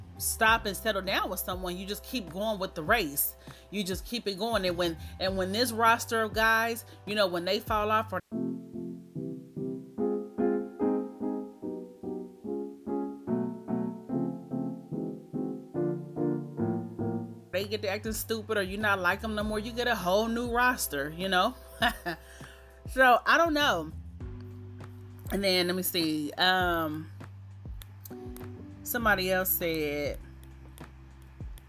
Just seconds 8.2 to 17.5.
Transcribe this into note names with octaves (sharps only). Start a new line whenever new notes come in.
C3 F3 A3
C3 F3 A3
C3 E3 G3
C3 E3 G3
G#3 C4 F4 G#4
G#3 C4 F4 G#4
G#3 C4 D#4 G#4
G#3 C4 D#4 G#4
F#3 B3 D#4 G4 B4
F#3 B3 D#4 G4 B4
G#3 C#4 F4 G#4
G#3 C#4 F4 G#4
B2 F#3 A3
B2 F#3 A3
C#3 F3 A3 C4
C#3 F3 A3 C4
E3 G#3 C4 D#4 F#4
E3 G#3 C4 D#4 F#4
D3 F3 A#3 D4 F4
D3 F3 A#3 D4 F4
A2 F3 A#3
A2 F3 A#3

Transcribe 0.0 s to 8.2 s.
stop and settle down with someone. You just keep going with the race. You just keep it going. And when and when this roster of guys you know when they fall off or